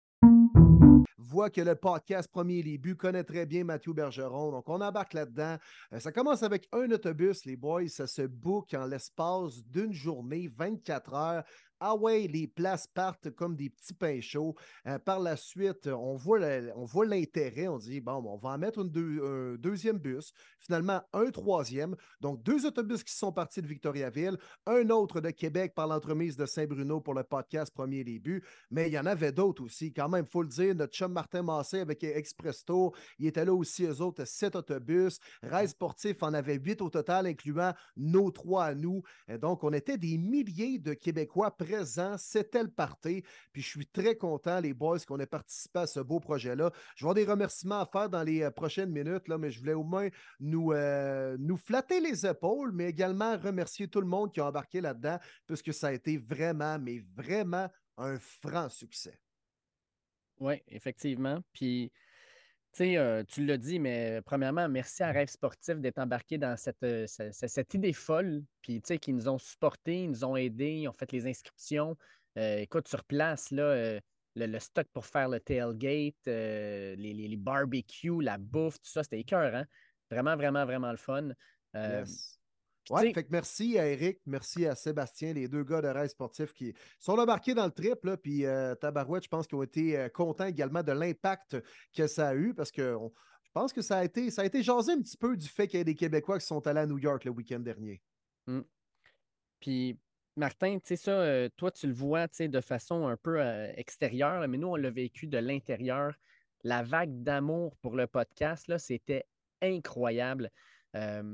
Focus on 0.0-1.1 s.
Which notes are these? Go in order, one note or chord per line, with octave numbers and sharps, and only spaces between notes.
A#3
A#1 D#2 E3
C#2 B3 D4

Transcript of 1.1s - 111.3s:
Voit que le podcast Premier buts connaît très bien Mathieu Bergeron. Donc, on embarque là-dedans. Euh, ça commence avec un autobus, les boys. Ça se book en l'espace d'une journée, 24 heures ah ouais, les places partent comme des petits pains chauds. Euh, par la suite, on voit, on voit l'intérêt. On dit, bon, on va en mettre un deuxième bus. Finalement, un troisième. Donc, deux autobus qui sont partis de Victoriaville, un autre de Québec par l'entremise de Saint-Bruno pour le podcast Premier Début. Mais il y en avait d'autres aussi. Quand même, il faut le dire, notre chum Martin Massé avec Express il était là aussi, eux autres, sept autobus. Rail Sportif en avait huit au total, incluant nos trois à nous. Et donc, on était des milliers de Québécois présent. C'était le party. Puis je suis très content, les boys, qu'on ait participé à ce beau projet-là. Je vais avoir des remerciements à faire dans les euh, prochaines minutes, là, mais je voulais au moins nous, euh, nous flatter les épaules, mais également remercier tout le monde qui a embarqué là-dedans, puisque ça a été vraiment, mais vraiment un franc succès. Oui, effectivement. Puis, euh, tu l'as dit, mais premièrement, merci à Rêve Sportif d'être embarqué dans cette, euh, idée folle, puis tu sais, qui nous ont supportés, ils nous ont aidés, ils ont fait les inscriptions. Euh, écoute, sur place, le, stock pour faire le tailgate, les, les, barbecues, la bouffe, tout ça, c'était écœurant. Vraiment, vraiment, vraiment le fun. Ouais, fait que merci à Eric, merci à Sébastien, les deux gars de Rêve Sportif qui sont embarqués dans le trip. Là, puis euh, Tabarouette, je pense qu'ils ont été euh, contents également de l'impact que ça a eu parce que je pense que ça a été ça a été jasé un petit peu du fait qu'il y ait des Québécois qui sont allés à New York le week-end dernier. Hum. Puis Martin, tu sais ça, euh, toi tu le vois de façon un peu extérieure, mais nous on l'a vécu de l'intérieur. La vague d'amour pour le podcast, là, c'était incroyable.